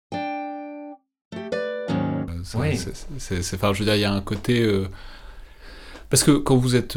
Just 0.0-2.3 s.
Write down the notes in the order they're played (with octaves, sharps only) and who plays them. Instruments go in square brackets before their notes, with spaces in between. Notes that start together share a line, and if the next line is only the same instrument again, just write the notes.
[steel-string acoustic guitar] D4 G5
A3 G4
B4 D5
D#2 G#2 D#3 F#3 A#3 C#4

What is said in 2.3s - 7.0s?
oui. C'est, enfin, je veux dire, il y a un côté parce que quand vous êtes.